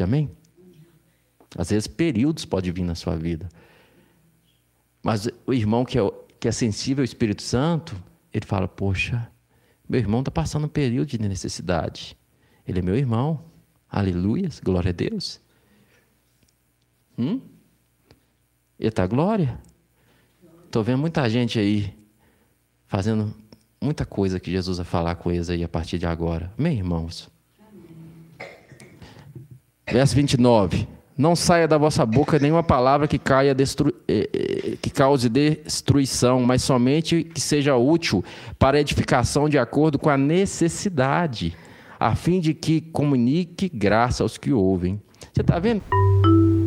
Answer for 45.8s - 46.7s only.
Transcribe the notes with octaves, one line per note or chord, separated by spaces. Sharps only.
G2
E4